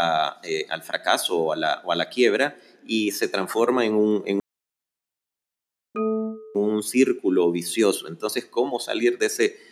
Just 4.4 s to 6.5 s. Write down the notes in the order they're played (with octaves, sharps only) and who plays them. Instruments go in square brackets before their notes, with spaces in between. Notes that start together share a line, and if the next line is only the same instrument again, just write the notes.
[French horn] A3 [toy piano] A4